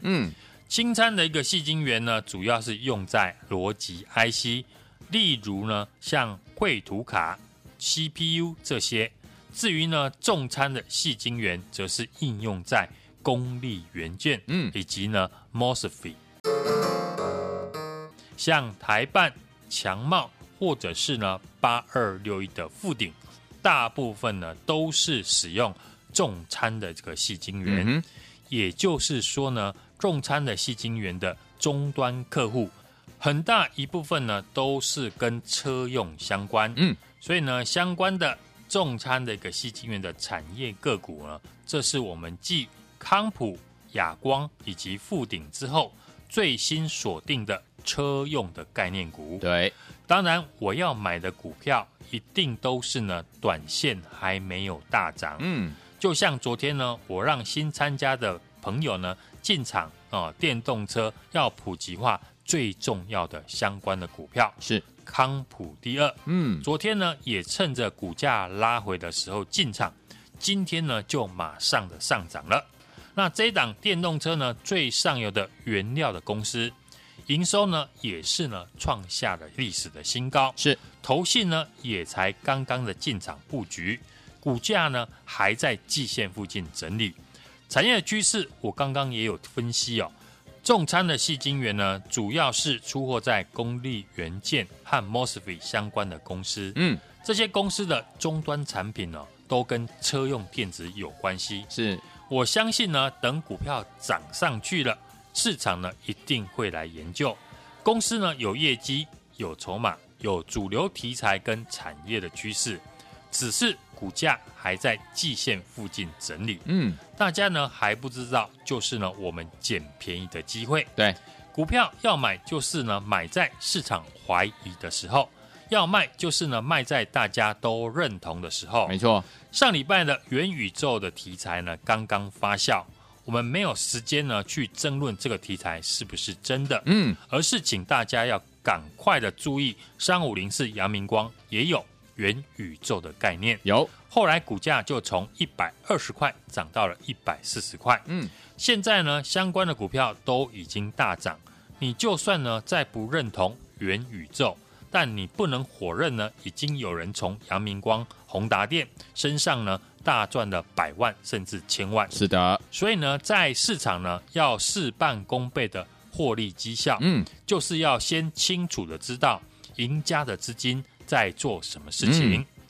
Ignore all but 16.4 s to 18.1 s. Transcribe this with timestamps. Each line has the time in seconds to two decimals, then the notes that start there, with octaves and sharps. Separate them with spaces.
16.45 C#3 F3 A4
16.65 A#2 D3 F3 G3 B3
16.82 D#2 F3 C4 C#4 B4
17.18 A#1 F#2 C#3
17.74 D#3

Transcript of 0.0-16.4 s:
嗯，轻餐的一个细晶圆呢，主要是用在逻辑 IC，例如呢像绘图卡、CPU 这些。至于呢重餐的细晶圆，则是应用在 功率元件，嗯，以及呢 MOSFET，